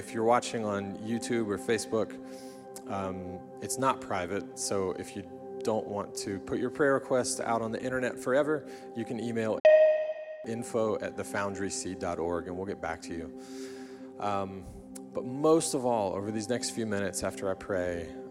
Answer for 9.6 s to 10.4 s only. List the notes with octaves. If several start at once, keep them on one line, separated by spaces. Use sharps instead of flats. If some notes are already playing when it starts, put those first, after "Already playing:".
D#5